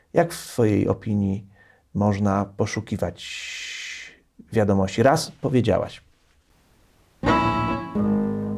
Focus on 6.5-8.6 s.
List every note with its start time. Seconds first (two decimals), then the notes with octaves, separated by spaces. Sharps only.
7.23 D1 A#1 C#4 E4
7.95 G#1 G#3